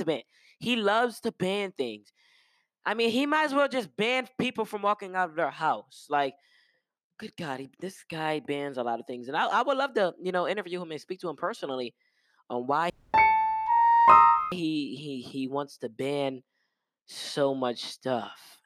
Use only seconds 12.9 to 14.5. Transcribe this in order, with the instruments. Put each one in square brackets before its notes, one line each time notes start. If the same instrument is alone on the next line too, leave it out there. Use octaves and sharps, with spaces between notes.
[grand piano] A5 C#7
[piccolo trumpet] A#5
[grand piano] C6 D#6 E6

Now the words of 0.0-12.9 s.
to ban. He loves to ban things. I mean, he might as well just ban people from walking out of their house. Like, good God, he, this guy bans a lot of things, and I, I would love to, you know, interview him and speak to him personally on why